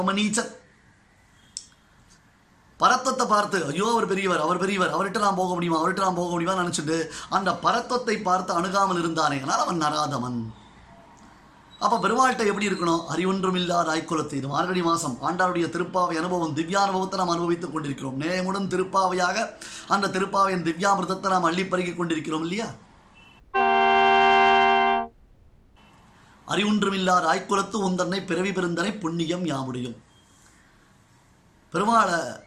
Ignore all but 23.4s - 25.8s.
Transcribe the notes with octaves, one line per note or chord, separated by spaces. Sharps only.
A#3 G4 C6